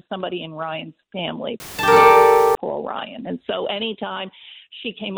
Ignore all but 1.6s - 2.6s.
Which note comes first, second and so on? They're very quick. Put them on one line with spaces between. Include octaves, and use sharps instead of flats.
A5 G4 A#4 A4 D5